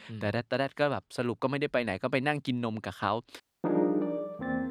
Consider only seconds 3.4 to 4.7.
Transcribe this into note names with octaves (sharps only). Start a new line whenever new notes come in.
F3 G3 D4 D#4 G#4 A#4
D5
E2 A#3 C4 A6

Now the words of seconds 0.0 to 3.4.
แต่ดัดแต่ดัดก็แบบสรุปก็ไม่ได้ไปไหนก็ไปนั่งกินนมกับเขา